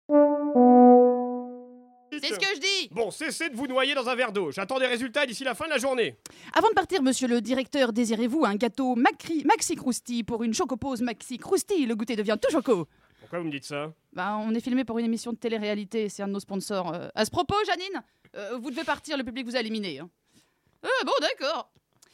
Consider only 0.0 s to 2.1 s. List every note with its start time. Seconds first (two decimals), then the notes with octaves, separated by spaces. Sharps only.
0.11 D4
0.55 B3